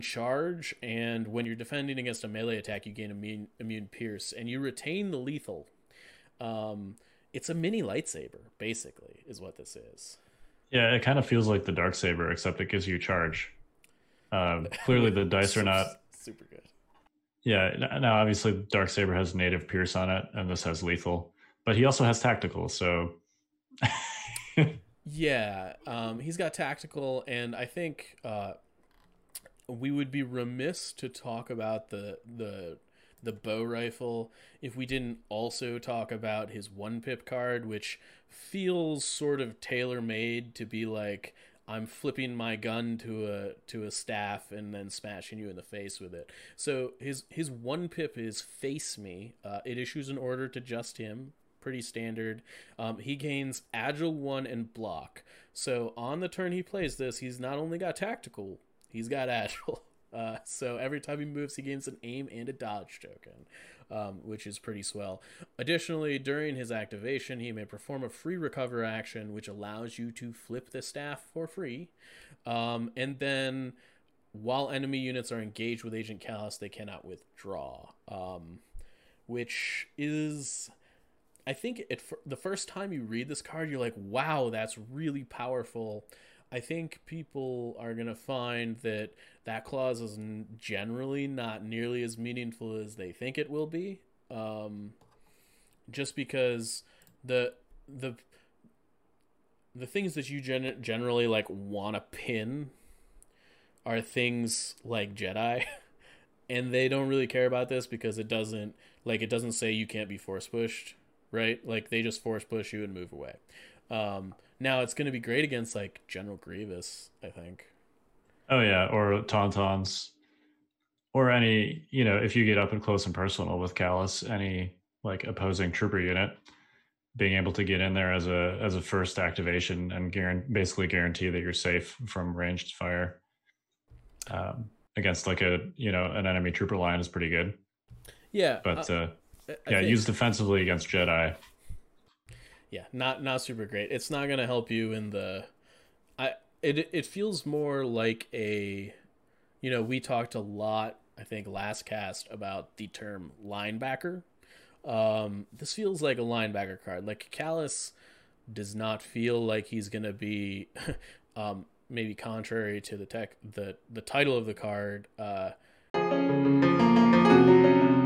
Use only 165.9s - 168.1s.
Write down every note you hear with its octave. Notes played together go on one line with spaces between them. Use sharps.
F3 G#4
C#4
C#3
C#3
F3
A#3
A#3
F3
G#4
C3 F#4
F#3
C#4
C3